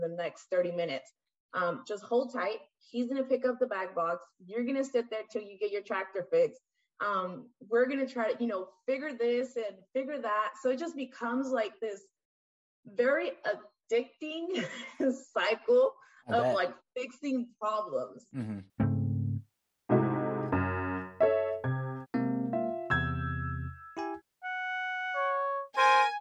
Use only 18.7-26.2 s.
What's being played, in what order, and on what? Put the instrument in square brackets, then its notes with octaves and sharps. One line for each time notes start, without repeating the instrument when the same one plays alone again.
[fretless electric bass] G#2 C#3 A3 C4
[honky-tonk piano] G#2 C3 G#3 A3 E4 F#4
F#2
A4 C#5 E5
C3 G#6
[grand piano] C3 [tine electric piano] G#3 A#3
[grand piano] F4 E5
[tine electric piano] E2 C3 [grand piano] E6 G6 G#6
[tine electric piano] E4 G4 G#5
[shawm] F#5
[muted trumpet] C#5
[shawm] A#4 [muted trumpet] C5 [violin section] G#5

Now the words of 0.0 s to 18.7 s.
the next 30 minutes. Um, just hold tight. He's gonna pick up the bag box. You're gonna sit there till you get your tractor fixed. Um, we're gonna try to, you know, figure this and figure that. So it just becomes like this very addicting cycle of like fixing problems mm-hmm.